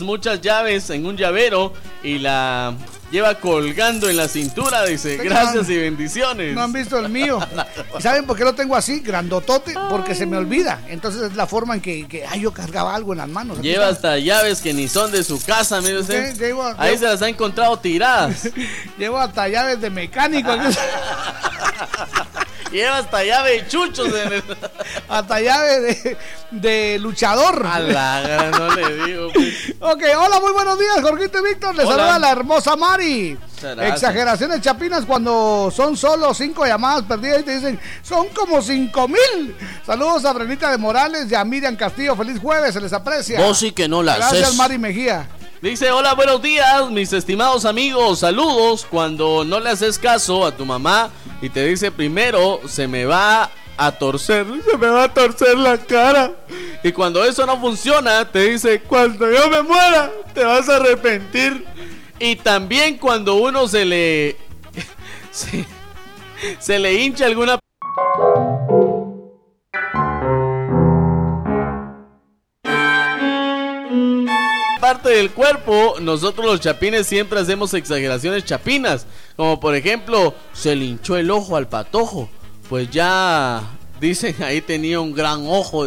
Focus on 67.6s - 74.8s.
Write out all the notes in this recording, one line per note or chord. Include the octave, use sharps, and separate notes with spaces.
C#6
C#5 F#5 C6 C#6
G#4 B4 D5 E5 F5 G5
B2
C3
G3 F#4 G#4 A4 B4 F5
E6 F#6 G#6 A6 B6 D7
D2 C6
C3
E2 C3 E3
C#2 G#3
D3 G5
C#4
B3
A5 C#6